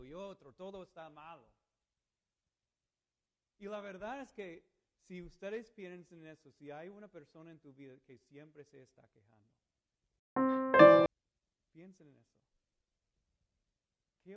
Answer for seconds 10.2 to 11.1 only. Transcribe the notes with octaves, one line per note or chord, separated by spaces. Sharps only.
C4
C5
E3 D5